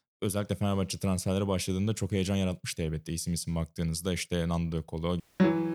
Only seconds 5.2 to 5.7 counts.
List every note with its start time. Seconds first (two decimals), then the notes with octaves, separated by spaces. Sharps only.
5.40 F#3
5.44 E3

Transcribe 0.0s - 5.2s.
özellikle Fenerbahçe transferlere başladığında çok heyecan yaratmıştı elbette isim isim baktığınızda işte Nando De Colo,